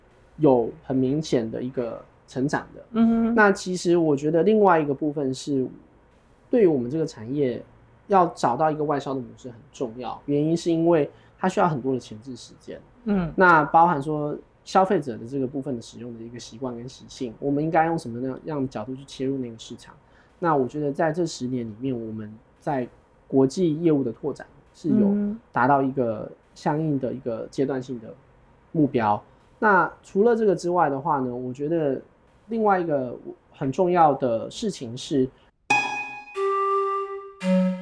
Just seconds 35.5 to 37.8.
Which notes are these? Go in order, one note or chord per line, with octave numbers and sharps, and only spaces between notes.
G#5
G4
F#3